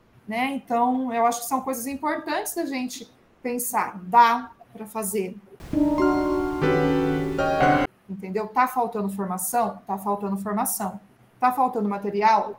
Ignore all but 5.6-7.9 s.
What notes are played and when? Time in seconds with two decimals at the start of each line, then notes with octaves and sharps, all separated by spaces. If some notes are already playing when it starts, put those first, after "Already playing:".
5.73 D4 D#4
5.98 D4 F#4 C6 F6
6.62 D#3 C#4 F#4 G4 A4 B4
7.39 C#5 D#5 G5 F6
7.60 C2 D3 C5 F#5 F#6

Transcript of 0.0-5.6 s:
Né? Então, eu acho que são coisas importantes da gente pensar. Dá para fazer,